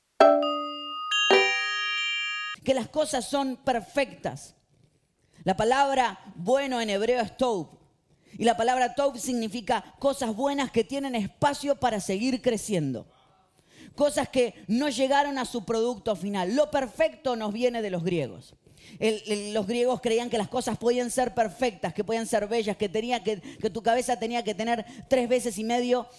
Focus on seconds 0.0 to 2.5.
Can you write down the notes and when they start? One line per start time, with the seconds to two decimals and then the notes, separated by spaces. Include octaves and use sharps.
0.20 D4 E5 G5
0.43 D#6
1.11 G#6 F7 G7
1.30 G4 B4 A#6 D7
1.98 G7